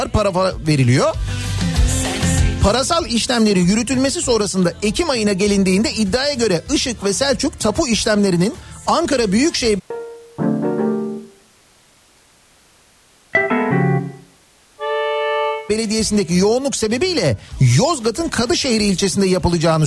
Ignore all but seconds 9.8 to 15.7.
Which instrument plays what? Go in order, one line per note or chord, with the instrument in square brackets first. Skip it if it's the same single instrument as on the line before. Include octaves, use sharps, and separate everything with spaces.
[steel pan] A#4
D3 F3 A3 C4 D4
D4 F#4 A#4
A3 G4 A#4
[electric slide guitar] G4 E5
G#3 A#3 B3 A4 E5 A5
C#3 F3 F#4 G4
[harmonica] A4 D5